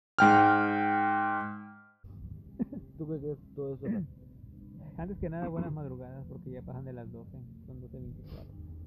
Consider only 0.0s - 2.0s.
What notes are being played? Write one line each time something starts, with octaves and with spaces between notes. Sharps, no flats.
G#2 G5 F6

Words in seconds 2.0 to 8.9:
¿Tú qué crees todo eso? Antes que nada, buenas madrugadas porque ya pasan de las 12, son 12.24.